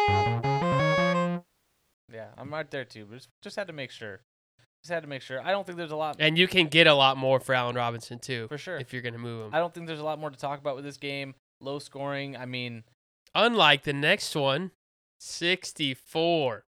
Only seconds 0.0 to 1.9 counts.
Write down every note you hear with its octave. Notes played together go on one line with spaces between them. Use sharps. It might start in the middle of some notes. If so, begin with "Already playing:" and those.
Already playing: G#4
G2
A#2
C#3 G#4
F3 C5
C#3
D#3 C#5
F3
C5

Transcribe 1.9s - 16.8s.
Yeah, I'm right there too. But just, just had to make sure. Just had to make sure. I don't think there's a lot And you can get a lot more for Allen Robinson too for sure. if you're going to move him. I don't think there's a lot more to talk about with this game. Low scoring. I mean, Unlike the next one, 64.